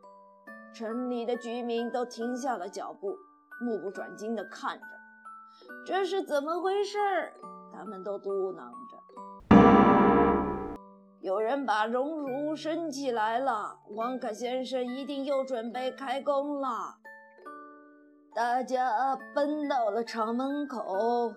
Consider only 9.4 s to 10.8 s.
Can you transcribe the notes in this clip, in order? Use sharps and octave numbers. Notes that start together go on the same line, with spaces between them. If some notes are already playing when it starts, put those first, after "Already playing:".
C#2 G3 A#3 C4 D4 D6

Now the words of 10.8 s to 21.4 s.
有人把熔炉升起来了，王卡先生一定又准备开工了。大家奔到了厂门口，